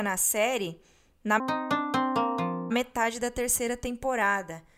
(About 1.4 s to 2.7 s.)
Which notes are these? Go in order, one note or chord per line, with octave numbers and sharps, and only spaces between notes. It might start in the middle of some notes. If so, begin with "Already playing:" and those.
Already playing: C4
D#4
D4
C4
A#3
F3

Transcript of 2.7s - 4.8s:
metade da terceira temporada.